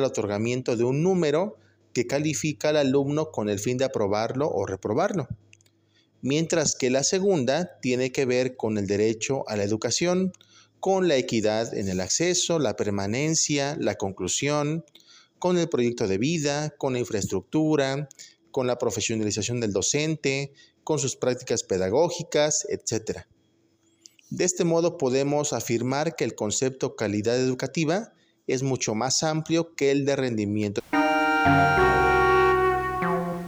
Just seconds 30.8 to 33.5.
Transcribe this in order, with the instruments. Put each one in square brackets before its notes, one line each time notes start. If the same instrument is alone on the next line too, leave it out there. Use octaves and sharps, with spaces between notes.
[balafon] D4 [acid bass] D#4 [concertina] A#4 G5 F6
[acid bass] F#2 [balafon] D3 C#4 F5
[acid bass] C2 [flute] F#4 [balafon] G4
[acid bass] F3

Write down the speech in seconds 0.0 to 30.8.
al otorgamiento de un número que califica al alumno con el fin de aprobarlo o reprobarlo, mientras que la segunda tiene que ver con el derecho a la educación, con la equidad en el acceso, la permanencia, la conclusión, con el proyecto de vida, con la infraestructura, con la profesionalización del docente, con sus prácticas pedagógicas, etc. De este modo podemos afirmar que el concepto calidad educativa es mucho más amplio que el de rendimiento